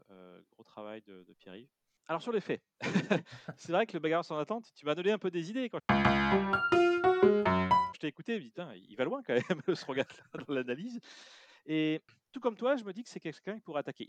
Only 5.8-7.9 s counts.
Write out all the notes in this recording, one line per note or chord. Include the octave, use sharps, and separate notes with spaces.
C#2
C#2
G3
F6
F4
F#4
G#3
F#2
B5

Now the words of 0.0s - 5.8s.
Euh, gros travail de, Pierre-Yves. Alors sur les faits, c'est vrai que le bagarre sans attente, tu m'as donné un peu des idées quand